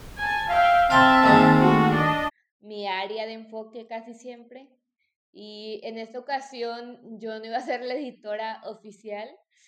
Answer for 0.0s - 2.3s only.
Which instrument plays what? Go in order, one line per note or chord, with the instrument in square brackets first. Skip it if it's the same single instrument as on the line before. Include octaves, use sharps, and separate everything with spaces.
[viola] G#5 A5
[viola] E5 G5 [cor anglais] F5
[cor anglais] C4 [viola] E5 A5 [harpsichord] F5 G5 C6
[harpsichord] D#3 G#3 A#3
[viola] A3 F#4
D4 D#5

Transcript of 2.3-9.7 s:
mi área de enfoque casi siempre. Y en esta ocasión yo no iba a ser la editora oficial,